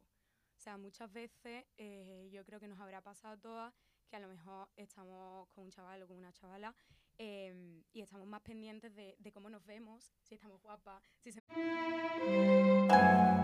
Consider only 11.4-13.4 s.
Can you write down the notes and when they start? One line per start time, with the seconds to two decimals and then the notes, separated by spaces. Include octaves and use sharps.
11.52 E4
12.23 G3 C5
12.90 F#2 E3 A3 F#5 G#5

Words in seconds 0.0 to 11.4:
O sea, muchas veces eh, yo creo que nos habrá pasado a todas que a lo mejor estamos con un chaval o con una chavala eh, y estamos más pendientes de, de cómo nos vemos, si estamos guapas, si se